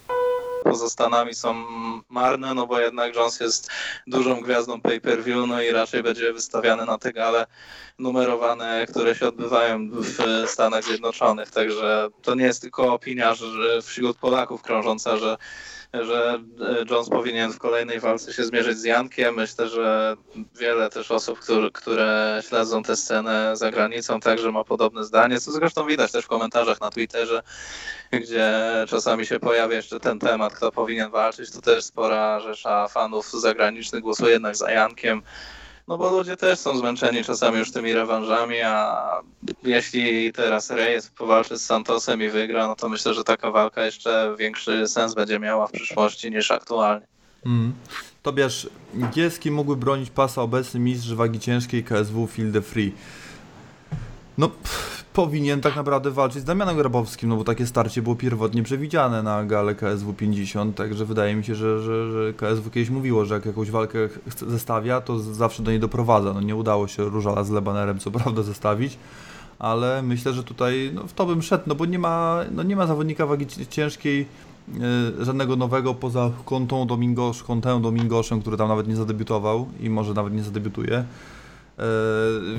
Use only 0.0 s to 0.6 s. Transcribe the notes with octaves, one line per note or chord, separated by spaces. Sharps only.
B4
B4